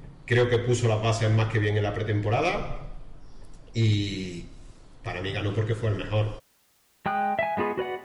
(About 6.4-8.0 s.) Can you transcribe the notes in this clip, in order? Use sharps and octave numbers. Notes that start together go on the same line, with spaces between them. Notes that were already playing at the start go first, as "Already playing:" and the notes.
G#3 G5 D#6 F#6
E5 G#5
G#3 B3 F4 G#4
F#4 B4 D5 F#5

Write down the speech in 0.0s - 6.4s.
creo que puso las bases más que bien en la pretemporada y, para mí ganó porque fue el mejor.